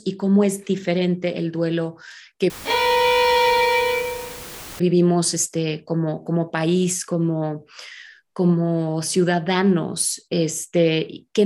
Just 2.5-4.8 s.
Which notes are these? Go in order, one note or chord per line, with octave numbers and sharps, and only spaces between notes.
A#4 B4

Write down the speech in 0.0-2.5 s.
y cómo es diferente el duelo que